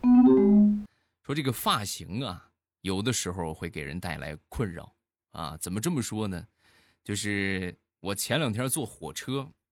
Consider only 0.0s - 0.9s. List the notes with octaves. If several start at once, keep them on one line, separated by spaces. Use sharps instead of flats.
B3
C4
G4
G#3